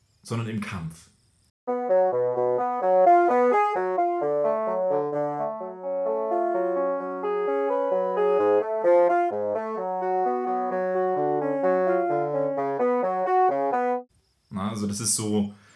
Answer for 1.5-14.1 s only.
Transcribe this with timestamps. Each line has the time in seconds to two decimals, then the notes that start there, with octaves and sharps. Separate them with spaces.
1.66 B3
1.88 F#3
2.12 B2
2.35 B2
2.58 B3
2.81 F#3
3.05 F4
3.28 B3
3.52 G#4
3.75 F#3
3.97 F4
4.21 D3
4.44 A3
4.67 F#3
4.90 D3
5.13 D3
5.37 A3
5.60 F#3
5.84 C#4
6.06 A3
6.30 F4
6.53 F#3
6.76 C#4
7.00 F#3
7.22 G#4
7.46 C#4
7.69 B4
7.92 F#3
8.16 G#4
8.38 G#2
8.61 A3
8.84 F3
9.08 F4
9.31 G#2
9.54 A3
9.77 F#3
10.00 F#4
10.24 B3
10.47 F#3
10.70 F#3
10.93 F#4
11.16 D3
11.40 C#4
11.63 F#3
11.87 F4
12.09 D3
12.32 C#4
12.56 C#3
12.79 B3
13.02 F#3
13.25 F#4
13.49 C#3
13.72 B3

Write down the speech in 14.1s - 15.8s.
Na, also das ist so,